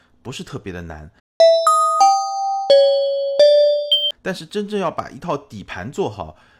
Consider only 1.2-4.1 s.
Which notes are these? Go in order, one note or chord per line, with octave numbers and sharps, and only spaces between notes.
E5
D#6
G5
C#5
D5
G7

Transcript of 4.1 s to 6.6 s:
但是真正要把一套底盘做好，